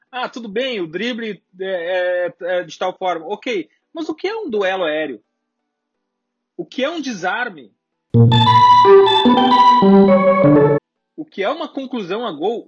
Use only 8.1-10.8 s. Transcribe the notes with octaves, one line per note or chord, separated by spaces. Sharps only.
A#2
A5
B5
G4
A5
B3
G5
B5
G3
C#5
D3
A4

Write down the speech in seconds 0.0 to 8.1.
Ah, tudo bem, o drible é, é, é de tal forma, ok, mas o que é um duelo aéreo? O que é um desarme?